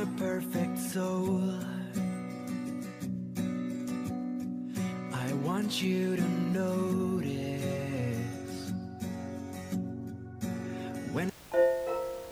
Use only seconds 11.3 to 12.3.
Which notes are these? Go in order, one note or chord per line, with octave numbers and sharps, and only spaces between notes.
F4 C5 E5 A5
A#4 F5 A#5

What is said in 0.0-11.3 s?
a perfect soul. I want you to notice when